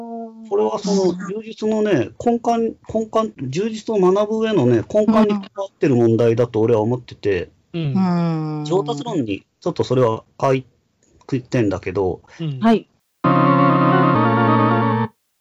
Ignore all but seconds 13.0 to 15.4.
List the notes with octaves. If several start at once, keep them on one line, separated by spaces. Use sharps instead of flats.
C#3 F3 C4 D#4
D#4
C#4
C#4
D#4
D#4
F#4
D#4
A#2 A3 C#4 D#4
F4
F4
D#4
D#4
F4
C#4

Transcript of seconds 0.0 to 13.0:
あ。これはその充実のね、根幹、根幹、充実を学ぶ上のね、根幹に関わってる問題だと俺は思ってて、うん。うん。上達論にちょっとそれは書いてんだけど、うんはい。